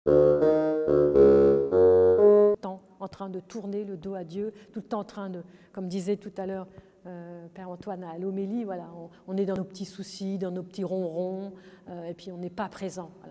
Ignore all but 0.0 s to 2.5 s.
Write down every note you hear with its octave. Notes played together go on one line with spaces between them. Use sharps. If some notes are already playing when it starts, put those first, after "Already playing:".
D2
D#3
D2
C#2
F#2
G#3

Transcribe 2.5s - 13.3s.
temps en train de tourner le dos à Dieu, tout le temps en train de, comme disait tout à l'heure euh, Père Antoine à l'homélie, on, est dans nos petits soucis, dans nos petits ronrons, euh, et puis on n'est pas présent.